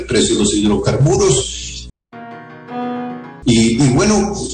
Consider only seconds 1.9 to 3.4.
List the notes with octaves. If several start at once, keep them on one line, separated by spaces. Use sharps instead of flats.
B2 D#3 A#3
B2 D#3
B2 D#3
C#3 E3 B3
D#3 F#3
C#3 E3
D#3 F#3
C#3 E3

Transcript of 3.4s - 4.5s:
Y, y bueno,